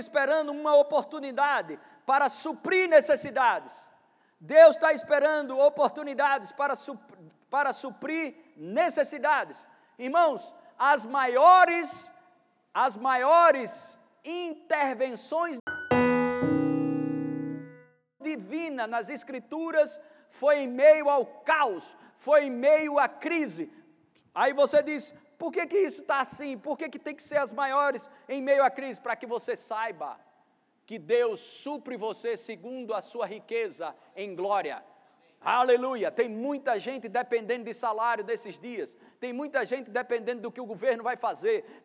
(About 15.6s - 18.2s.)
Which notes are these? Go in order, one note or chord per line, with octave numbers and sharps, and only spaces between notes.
F#6
E2 B3 G#5
B2 D#3 C#4